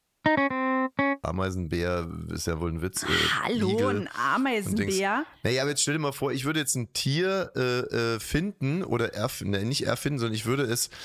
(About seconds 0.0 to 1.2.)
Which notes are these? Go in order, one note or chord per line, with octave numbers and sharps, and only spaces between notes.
D#4
C#4
C4
C#4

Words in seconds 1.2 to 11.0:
Ameisenbär ist ja wohl ein Witz. Äh, Hallo, Igel ein Ameisenbär. Naja, aber jetzt stell dir mal vor, ich würde jetzt ein Tier äh, äh, finden oder erf ne, nicht erfinden, sondern ich würde es,